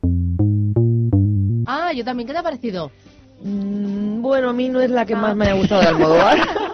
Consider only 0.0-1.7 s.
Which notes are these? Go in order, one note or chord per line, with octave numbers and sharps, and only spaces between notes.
F2
G#2
A#2
G2
G#2
G2
A#2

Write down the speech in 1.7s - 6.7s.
Ah, yo también. ¿Qué te ha parecido? Mm, bueno, a mí no es la que Ah. más me haya gustado de Almodóvar.